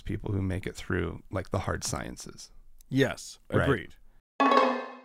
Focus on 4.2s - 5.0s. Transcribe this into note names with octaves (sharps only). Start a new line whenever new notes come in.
C#4
B3
C#5
C5
B3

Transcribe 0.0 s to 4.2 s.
people who make it through like the hard sciences. Yes, Right. agreed.